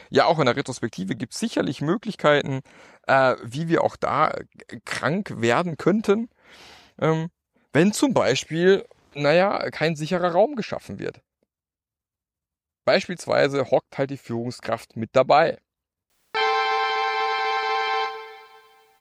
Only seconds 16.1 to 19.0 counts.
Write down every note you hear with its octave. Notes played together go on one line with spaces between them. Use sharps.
A4 G5 C6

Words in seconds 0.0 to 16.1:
Ja, auch in der Retrospektive gibt es sicherlich Möglichkeiten, äh, wie wir auch da äh, krank werden könnten, ähm, wenn zum Beispiel, naja, kein sicherer Raum geschaffen wird. Beispielsweise hockt halt die Führungskraft mit dabei.